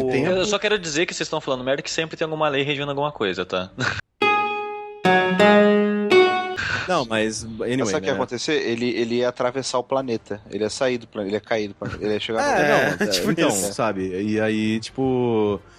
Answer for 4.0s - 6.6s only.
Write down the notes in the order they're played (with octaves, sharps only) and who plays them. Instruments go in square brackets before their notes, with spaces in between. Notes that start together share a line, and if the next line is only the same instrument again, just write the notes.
[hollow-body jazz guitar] G#4
F#3
G#3
F#4